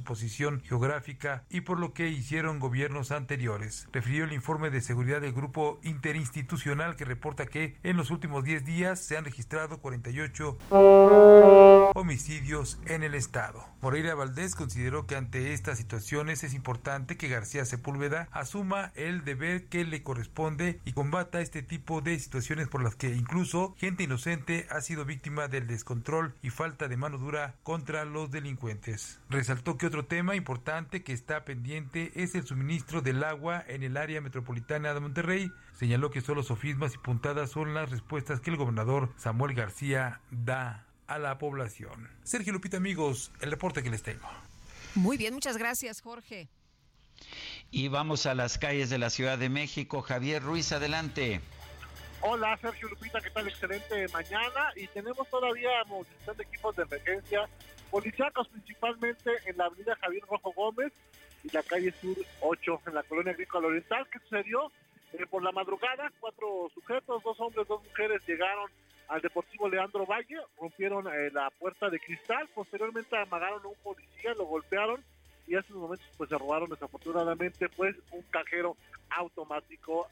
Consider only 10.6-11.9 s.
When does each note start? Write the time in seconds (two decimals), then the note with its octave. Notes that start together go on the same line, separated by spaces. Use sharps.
10.72 G3
11.06 G#3
11.40 G3